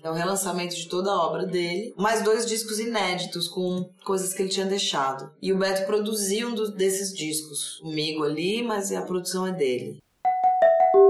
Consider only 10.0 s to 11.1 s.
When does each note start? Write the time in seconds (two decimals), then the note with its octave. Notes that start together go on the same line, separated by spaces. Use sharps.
10.25 F#5
10.44 F#5
10.62 E5
10.80 F#5
10.94 G4